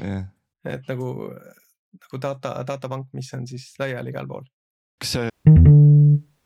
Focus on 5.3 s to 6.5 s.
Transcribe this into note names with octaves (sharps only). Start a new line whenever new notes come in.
D#3
E2
D3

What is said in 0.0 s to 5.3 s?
yeah.. et nagu, nagu data, datapank, mis on siis laiali igal pool kas,